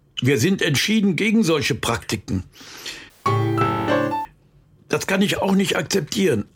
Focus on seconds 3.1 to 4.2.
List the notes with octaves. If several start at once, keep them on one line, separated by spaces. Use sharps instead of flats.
A2 C#3 G4 C#6
F#1 E6
D4 C5 C#5
A5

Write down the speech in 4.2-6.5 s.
Das kann ich auch nicht akzeptieren.